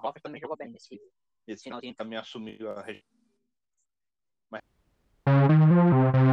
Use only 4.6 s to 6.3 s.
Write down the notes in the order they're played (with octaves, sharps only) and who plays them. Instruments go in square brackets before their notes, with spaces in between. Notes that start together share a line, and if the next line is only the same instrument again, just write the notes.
[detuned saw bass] C#3
D#3
F3
C3
C3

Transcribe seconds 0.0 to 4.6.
Hofford também jogou bem nesse, esse finalzinho. Também assumiu a Mas